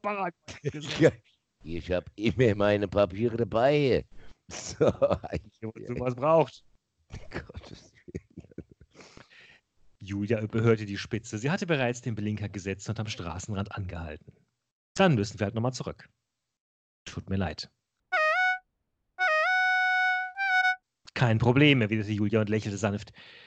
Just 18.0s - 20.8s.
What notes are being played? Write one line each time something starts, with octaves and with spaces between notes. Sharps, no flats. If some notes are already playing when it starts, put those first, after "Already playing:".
F#5
D#5
F#5
F#5
D#5
F#5
G5
F#5
F#5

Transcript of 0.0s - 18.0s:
Ja, Ich habe immer meine Papiere dabei. so, Wenn man was braucht. Gottes Julia überhörte die Spitze. Sie hatte bereits den Blinker gesetzt und am Straßenrand angehalten. Dann müssen wir halt nochmal zurück. Tut mir leid.